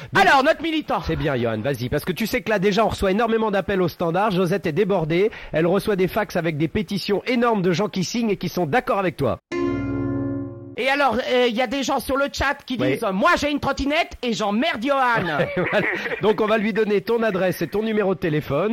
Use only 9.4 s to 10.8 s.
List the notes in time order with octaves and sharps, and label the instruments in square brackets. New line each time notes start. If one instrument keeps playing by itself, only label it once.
[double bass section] B1 G#2 [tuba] C#4 [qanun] F4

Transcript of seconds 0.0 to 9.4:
Donc, Alors notre militant. C'est bien, Johan, vas-y. Parce que tu sais que là, déjà, on reçoit énormément d'appels au standard. Josette est débordée. Elle reçoit des fax avec des pétitions énormes de gens qui signent et qui sont d'accord avec toi.